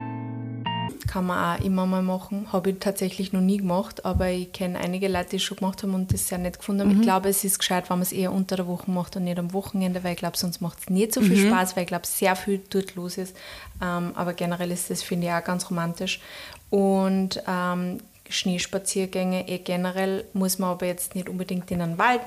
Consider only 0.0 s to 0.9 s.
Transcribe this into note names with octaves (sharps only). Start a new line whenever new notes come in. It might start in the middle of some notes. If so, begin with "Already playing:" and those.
Already playing: A#2 A3 C4 D#4 A5
A#2 F3 A3 A#5